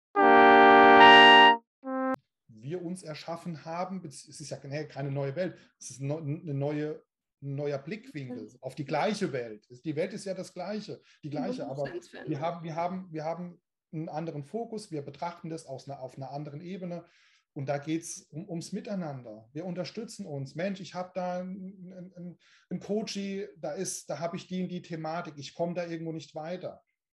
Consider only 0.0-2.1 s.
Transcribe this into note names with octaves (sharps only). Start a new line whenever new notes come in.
A#3 D4 G4
A#5
C4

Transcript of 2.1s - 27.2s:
wir uns erschaffen haben, es ist ja keine neue Welt, es ist eine neue, ein neuer Blickwinkel auf die gleiche Welt. Die Welt ist ja das Gleiche, die gleiche, aber wir haben, wir haben, wir haben einen anderen Fokus, wir betrachten das aus einer, auf einer anderen Ebene und da geht es um, ums Miteinander. Wir unterstützen uns. Mensch, ich habe da einen, einen, einen Coachie, da, da habe ich die und die Thematik, ich komme da irgendwo nicht weiter.